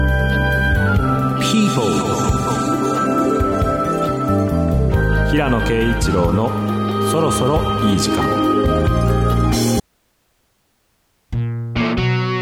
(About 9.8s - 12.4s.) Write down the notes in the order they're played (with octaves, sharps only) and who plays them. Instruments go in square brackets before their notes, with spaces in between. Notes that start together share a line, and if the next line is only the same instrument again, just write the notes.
[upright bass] A#2
[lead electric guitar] A#2 A3 [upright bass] E3
[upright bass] B2 [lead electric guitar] F#3